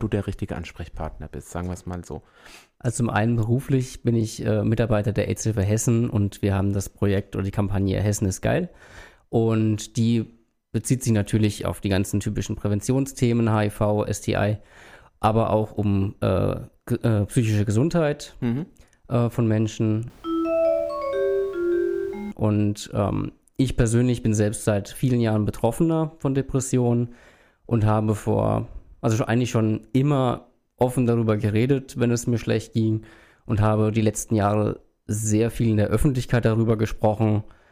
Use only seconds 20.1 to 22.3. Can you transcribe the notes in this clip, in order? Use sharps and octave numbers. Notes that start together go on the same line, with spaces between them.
E4
E5
D5
C#6
C#5
G4
F4
G4
G#3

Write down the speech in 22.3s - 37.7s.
Und ähm, ich persönlich bin selbst seit vielen Jahren Betroffener von Depressionen und habe vor, also eigentlich schon immer offen darüber geredet, wenn es mir schlecht ging und habe die letzten Jahre sehr viel in der Öffentlichkeit darüber gesprochen,